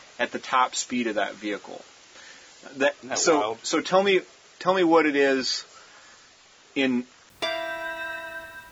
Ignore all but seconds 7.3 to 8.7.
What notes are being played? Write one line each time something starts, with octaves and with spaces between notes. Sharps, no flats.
E4 F5 B5 D6 E6 G6 A#6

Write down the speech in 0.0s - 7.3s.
at the top speed of that vehicle. That, Isn't that so wild? so tell me tell me what it is in